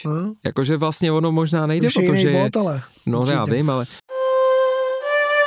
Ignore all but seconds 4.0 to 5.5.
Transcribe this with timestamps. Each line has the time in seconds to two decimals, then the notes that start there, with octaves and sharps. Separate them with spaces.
4.12 C5
5.03 D5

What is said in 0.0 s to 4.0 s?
No, Jakože vlastně ono možná nejde, už je protože jiný je, bod, ale... no já určitě. vím, ale